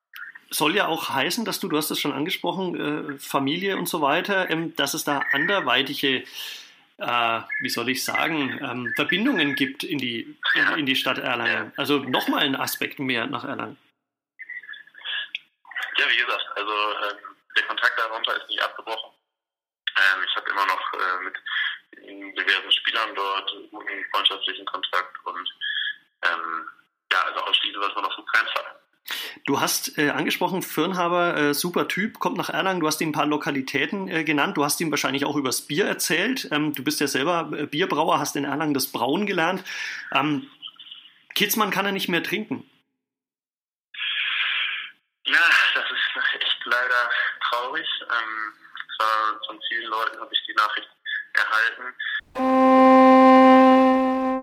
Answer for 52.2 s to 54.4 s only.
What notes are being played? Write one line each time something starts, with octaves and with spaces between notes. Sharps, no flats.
C4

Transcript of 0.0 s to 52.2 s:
soll ja auch heißen, dass du, du hast es schon angesprochen, äh, Familie und so weiter, ähm, dass es da anderweitige, äh, wie soll ich sagen, ähm, Verbindungen gibt in die, in, die Stadt Erlangen. Also nochmal ein Aspekt mehr nach Erlangen. Ja, wie gesagt, also ähm, der Kontakt darunter ist nicht abgebrochen. Ähm, ich habe immer noch äh, mit diversen Spielern dort guten freundschaftlichen Kontakt und ähm, ja, also ausschließen was man auf keinen Fall. Du hast äh, angesprochen, Firnhaber, äh, super Typ, kommt nach Erlangen. Du hast ihm ein paar Lokalitäten äh, genannt. Du hast ihm wahrscheinlich auch übers Bier erzählt. Ähm, du bist ja selber äh, Bierbrauer, hast in Erlangen das Brauen gelernt. Ähm, Kitzmann kann er nicht mehr trinken. Ja, das ist echt leider traurig. Ähm, von vielen Leuten habe ich die Nachricht erhalten.